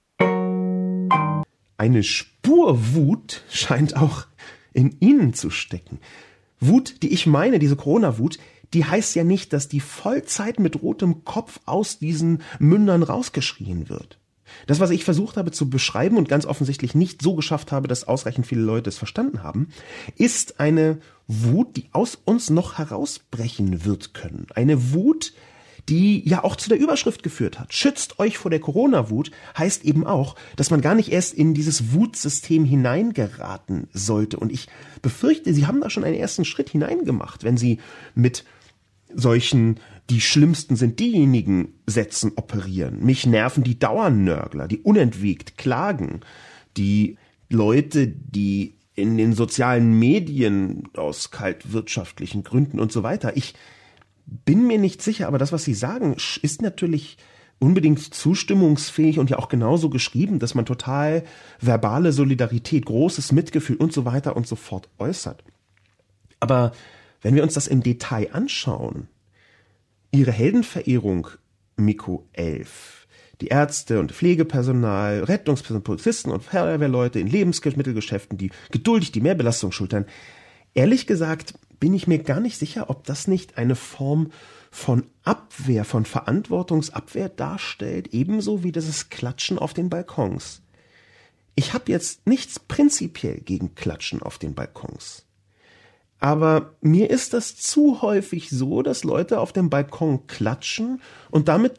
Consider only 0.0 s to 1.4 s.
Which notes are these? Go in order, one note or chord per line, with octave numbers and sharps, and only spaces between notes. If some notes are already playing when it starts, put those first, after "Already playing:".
F#3 F#4 A#4 C#5
G2 D#3 G5 C6